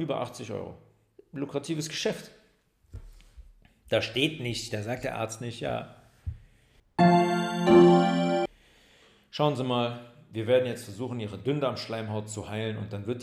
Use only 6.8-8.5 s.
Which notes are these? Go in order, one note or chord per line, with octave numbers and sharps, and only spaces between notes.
F3 A3 F4 F5 A5
F3 A3 C4 F4 D5 G5